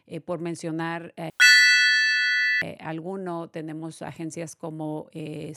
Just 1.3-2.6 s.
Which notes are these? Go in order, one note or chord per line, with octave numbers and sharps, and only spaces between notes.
F#6 A6 B6 E7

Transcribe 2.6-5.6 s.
alguno, tenemos agencias como